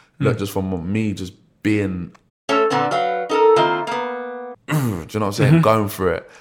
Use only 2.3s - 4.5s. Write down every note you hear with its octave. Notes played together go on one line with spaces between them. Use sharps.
A3 C#4 A4 C5 C#5
A#2 D3 B3 C4
F#3 B4 F5
D#4 A4 A#4
D#3 A#3 C4 E4 F4
A#3 B3